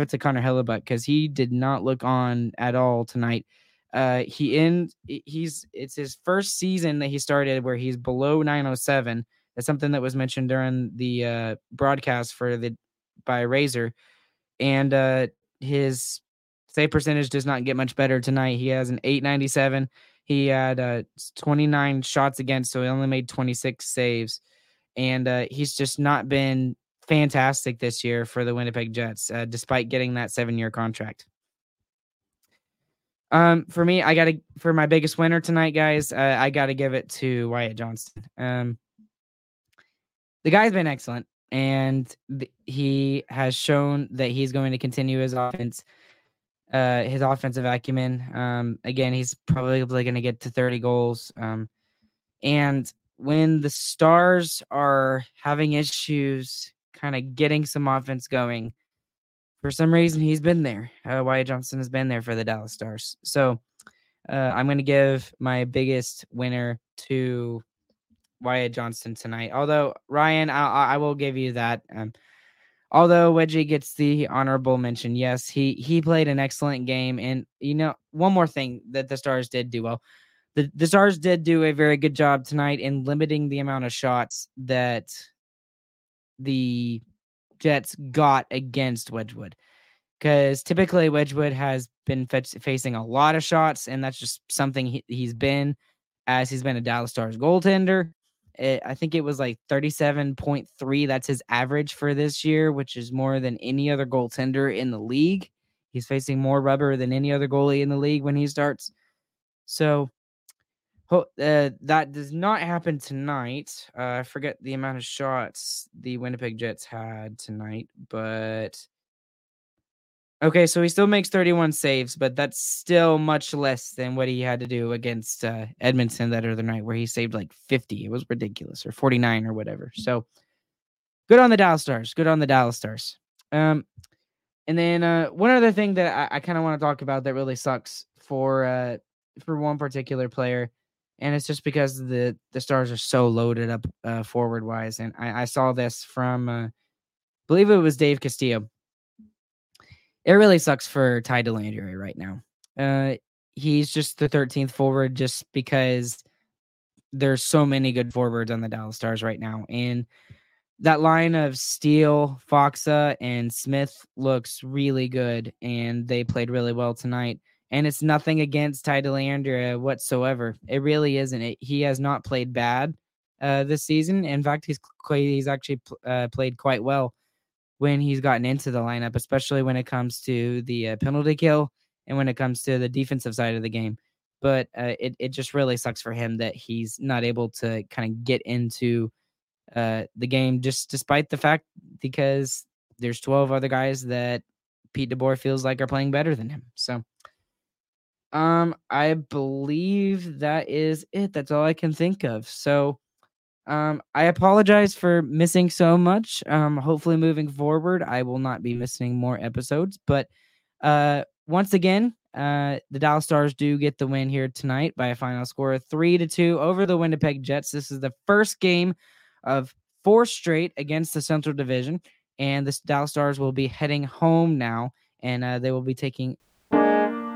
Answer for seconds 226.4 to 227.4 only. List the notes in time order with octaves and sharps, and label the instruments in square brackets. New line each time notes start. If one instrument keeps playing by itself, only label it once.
[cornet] G#3 [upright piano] A#3 D4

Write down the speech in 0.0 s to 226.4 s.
it to Connor Hellebuyck because he did not look on at all tonight. Uh, he in he's it's his first season that he started where he's below 907. That's something that was mentioned during the uh, broadcast for the by Razor, and uh, his save percentage does not get much better tonight. He has an 897. He had uh, 29 shots against, so he only made 26 saves, and uh, he's just not been fantastic this year for the Winnipeg Jets, uh, despite getting that seven year contract. Um, for me, I got to for my biggest winner tonight, guys. Uh, I got to give it to Wyatt Johnston. Um, the guy's been excellent, and th- he has shown that he's going to continue his offense, uh, his offensive acumen. Um, again, he's probably going to get to 30 goals. Um, and when the Stars are having issues kind of getting some offense going. For some reason, he's been there. Uh, Wyatt Johnston has been there for the Dallas Stars. So uh, I'm going to give my biggest winner to Wyatt Johnston tonight. Although Ryan, I, I will give you that. Um, although Wedgie gets the honorable mention, yes, he he played an excellent game. And you know, one more thing that the Stars did do well. The, the Stars did do a very good job tonight in limiting the amount of shots that the Jets got against Wedgewood. Because typically Wedgewood has been facing a lot of shots, and that's just something he, he's been as he's been a Dallas Stars goaltender. It, I think it was like 37.3. That's his average for this year, which is more than any other goaltender in the league. He's facing more rubber than any other goalie in the league when he starts. So uh, that does not happen tonight. Uh, I forget the amount of shots the Winnipeg Jets had tonight, but okay, so he still makes 31 saves, but that's still much less than what he had to do against uh, Edmonton that other night, where he saved like 50. It was ridiculous, or 49 or whatever. So good on the Dallas Stars. Good on the Dallas Stars. Um, and then uh, one other thing that I, I kind of want to talk about that really sucks for uh, for one particular player and it's just because the the stars are so loaded up uh, forward wise. And I, I saw this from, uh, I believe it was Dave Castillo. It really sucks for Ty Dellandrea right now. Uh, he's just the 13th forward just because there's so many good forwards on the Dallas Stars right now, and that line of Steel, Faksa, and Smith looks really good, and they played really well tonight and it's nothing against Ty Dellandrea whatsoever. It really isn't. It, he has not played bad uh, this season. In fact, he's he's actually uh, played quite well when he's gotten into the lineup, especially when it comes to the uh, penalty kill and when it comes to the defensive side of the game. But uh, it it just really sucks for him that he's not able to kind of get into uh, the game, just despite the fact because there's 12 other guys that Pete DeBoer feels like are playing better than him. So um, I believe that is it. That's all I can think of. So, um, I apologize for missing so much. Um, hopefully, moving forward, I will not be missing more episodes. But, uh, once again, uh, the Dallas Stars do get the win here tonight by a final score of three to two over the Winnipeg Jets. This is the first game of four straight against the Central Division, and the Dallas Stars will be heading home now and uh, they will be taking,